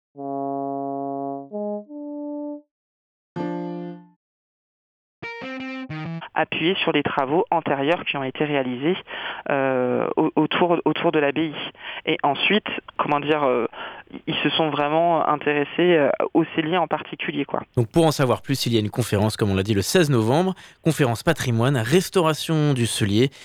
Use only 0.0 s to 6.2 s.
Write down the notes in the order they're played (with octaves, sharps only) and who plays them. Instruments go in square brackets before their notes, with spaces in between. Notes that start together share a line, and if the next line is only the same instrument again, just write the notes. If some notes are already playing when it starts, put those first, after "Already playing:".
[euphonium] C#3
G#3
D4
[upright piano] F3 D4
[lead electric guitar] A#4
C4
C4
D#3
E3